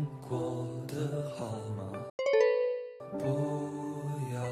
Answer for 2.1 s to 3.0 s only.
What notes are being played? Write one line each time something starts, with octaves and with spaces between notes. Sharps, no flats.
C5
C#5
A4
B4